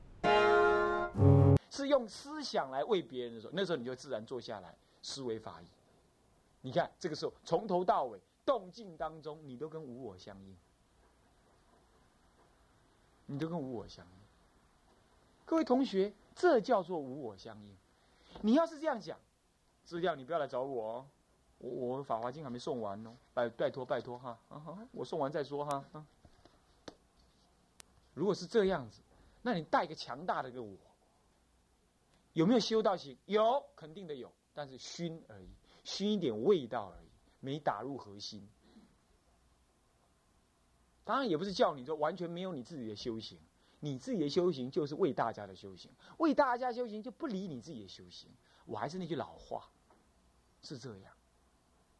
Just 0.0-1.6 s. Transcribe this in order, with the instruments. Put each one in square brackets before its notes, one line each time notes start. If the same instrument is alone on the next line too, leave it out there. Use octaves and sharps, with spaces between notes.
[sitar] A#2 G#3 F4
[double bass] G2 C#3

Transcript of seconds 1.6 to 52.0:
是用思想来为别人的时候，那时候你就自然坐下来思维法义。你看，这个时候从头到尾动静当中，你都跟无我相应，你都跟无我相应。各位同学。这叫做无我相应。你要是这样讲，资料你不要来找我哦。我我法华经还没送完哦，拜拜托拜托哈，我送完再说哈。如果是这样子，那你带一个强大的个我，有没有修道行？有，肯定的有，但是熏而已，熏一点味道而已，没打入核心。当然也不是叫你说完全没有你自己的修行。你自己的修行就是为大家的修行，为大家修行就不理你自己的修行。我还是那句老话，是这样。